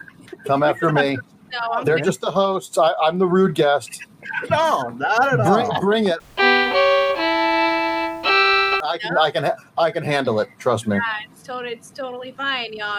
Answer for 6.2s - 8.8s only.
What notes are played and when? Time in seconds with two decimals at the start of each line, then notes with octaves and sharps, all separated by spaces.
6.38 B3 G4
6.72 G4 C#5
7.16 E4 A5
8.24 G4 E6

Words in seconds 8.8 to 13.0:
I can I can ha- I can handle it. Trust me. Yeah, it's totally, it's totally fine, y'all.